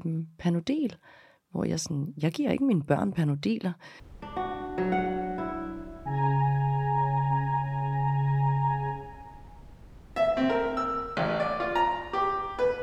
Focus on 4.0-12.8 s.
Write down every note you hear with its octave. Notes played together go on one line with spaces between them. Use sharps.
D4
F#4
F#3
F#5
E4
C#3 G#5 A#5
E5
C4
A#4
E6
A1
D5
F4
A#5
G4
B4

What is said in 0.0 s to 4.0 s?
dem panodil, hvor jeg sådan, jeg giver ikke mine børn panodiler,